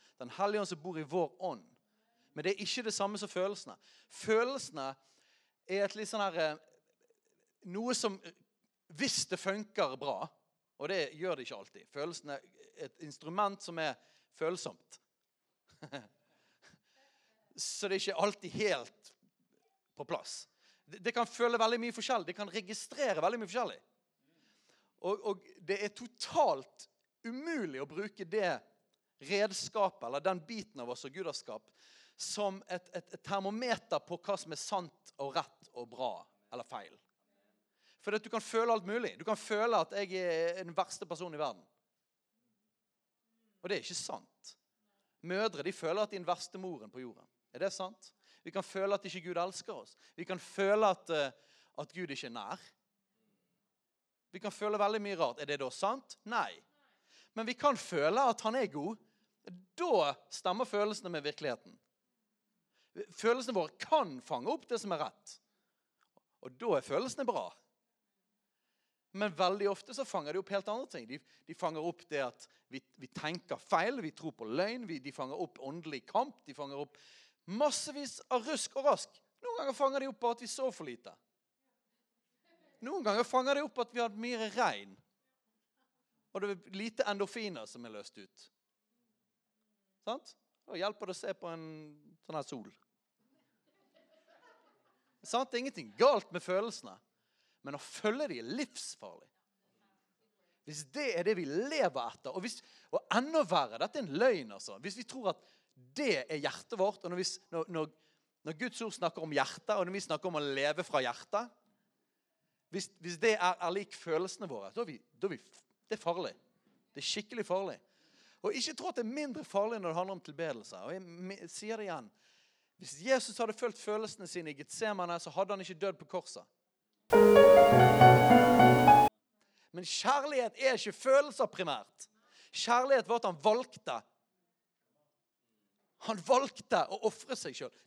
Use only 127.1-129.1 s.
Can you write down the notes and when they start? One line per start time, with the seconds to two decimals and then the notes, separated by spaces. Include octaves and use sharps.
127.13 G#3 A#4
127.36 C#5
127.43 G#3
127.57 F5
127.72 B2
127.79 F#5
128.01 B2 F#5
128.30 B3 F5
128.59 B2 F#5
128.88 G#5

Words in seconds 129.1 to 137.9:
Men kjærlighet er ikke følelser primært. Kjærlighet var at han valgte. Han valgte å ofre seg sjøl.